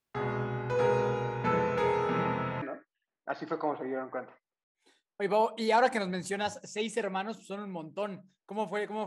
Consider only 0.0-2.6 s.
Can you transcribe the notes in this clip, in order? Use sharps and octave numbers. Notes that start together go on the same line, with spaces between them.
C2 B2 G#3 G#4
B4
C2 B2 G#3 G#4 A#4
F2 C3 E3 G#3 A4 B4
G#4 A#4
F2 C3 E3 G#3